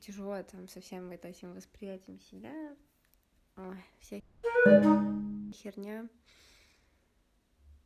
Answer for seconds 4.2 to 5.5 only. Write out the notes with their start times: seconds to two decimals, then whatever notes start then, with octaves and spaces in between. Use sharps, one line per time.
4.44 A#4
4.55 B4
4.66 G#3 D5
4.83 D#4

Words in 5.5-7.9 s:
херня.